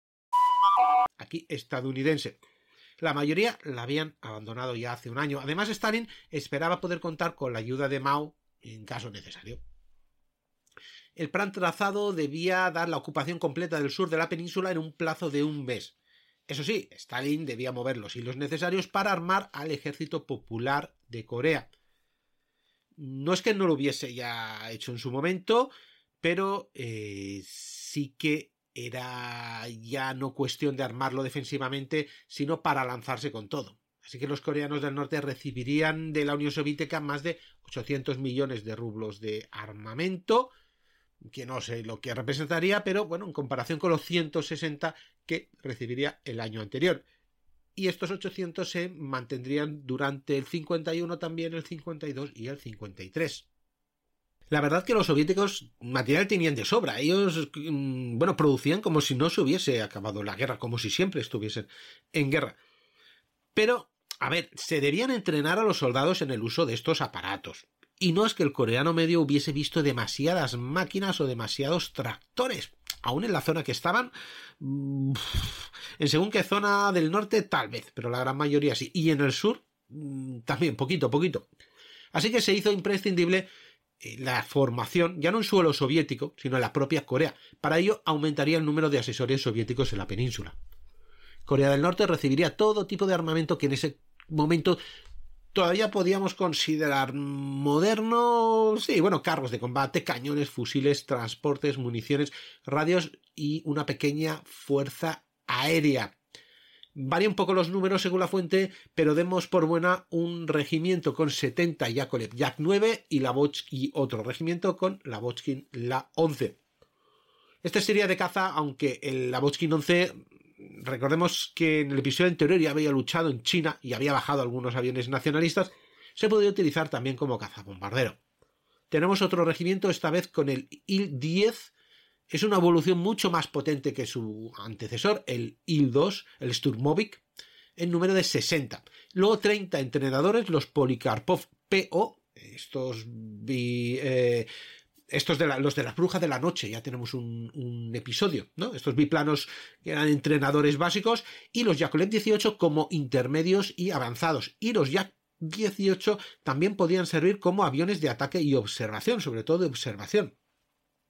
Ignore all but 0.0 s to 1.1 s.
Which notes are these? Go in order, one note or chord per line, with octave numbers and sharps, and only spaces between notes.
B5
D6
F#5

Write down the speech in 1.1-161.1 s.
Aquí estadounidense. La mayoría la habían abandonado ya hace un año. Además, Stalin esperaba poder contar con la ayuda de Mao en caso necesario. El plan trazado debía dar la ocupación completa del sur de la península en un plazo de un mes. Eso sí, Stalin debía mover los hilos necesarios para armar al ejército popular de Corea. No es que no lo hubiese ya hecho en su momento, pero eh, sí que era ya no cuestión de armarlo defensivamente, sino para lanzarse con todo. Así que los coreanos del norte recibirían de la Unión Soviética más de 800 millones de rublos de armamento, que no sé lo que representaría, pero bueno, en comparación con los 160 que recibiría el año anterior. Y estos 800 se mantendrían durante el 51 también, el 52 y el 53. La verdad que los soviéticos material tenían de sobra. Ellos, mm, bueno, producían como si no se hubiese acabado la guerra, como si siempre estuviesen en guerra. Pero, a ver, se debían entrenar a los soldados en el uso de estos aparatos. Y no es que el coreano medio hubiese visto demasiadas máquinas o demasiados tractores. Aún en la zona que estaban, mm, en según qué zona del norte, tal vez, pero la gran mayoría sí. Y en el sur, mm, también, poquito, poquito. Así que se hizo imprescindible la formación, ya no en suelo soviético, sino en la propia Corea. Para ello aumentaría el número de asesores soviéticos en la península. Corea del Norte recibiría todo tipo de armamento que en ese momento todavía podíamos considerar moderno, sí, bueno, carros de combate, cañones, fusiles, transportes, municiones, radios y una pequeña fuerza aérea. Varía un poco los números según la fuente, pero demos por buena un regimiento con 70 Yakolev Yak 9 y la y otro regimiento con la Bochkin la 11. Este sería de caza, aunque el la 11, recordemos que en el episodio anterior ya había luchado en China y había bajado algunos aviones nacionalistas, se podía utilizar también como cazabombardero. Tenemos otro regimiento, esta vez con el Il-10 es una evolución mucho más potente que su antecesor, el Il-2, el Sturmovik, en número de 60. Luego 30 entrenadores, los Polikarpov PO, estos eh, estos de los de las brujas de la noche, ya tenemos un, episodio, ¿no? Estos biplanos que eran entrenadores básicos y los Yakolev 18 como intermedios y avanzados. Y los Yak 18 también podían servir como aviones de ataque y observación, sobre todo de observación